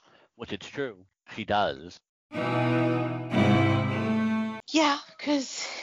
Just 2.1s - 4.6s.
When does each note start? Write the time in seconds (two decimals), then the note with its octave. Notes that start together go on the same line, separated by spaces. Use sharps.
2.33 B2 E3 D#4
3.31 G#2 C3 E4
3.90 A3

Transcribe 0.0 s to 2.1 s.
which it's true, she does.